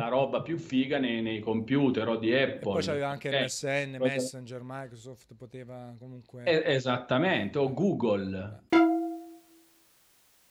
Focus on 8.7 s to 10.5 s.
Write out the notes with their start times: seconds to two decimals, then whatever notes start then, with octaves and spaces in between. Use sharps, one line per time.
8.72 E4 F5